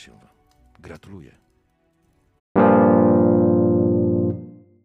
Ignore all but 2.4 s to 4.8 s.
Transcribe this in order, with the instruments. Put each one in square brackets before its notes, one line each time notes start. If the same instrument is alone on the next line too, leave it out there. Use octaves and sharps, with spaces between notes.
[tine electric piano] G2 A#2 F3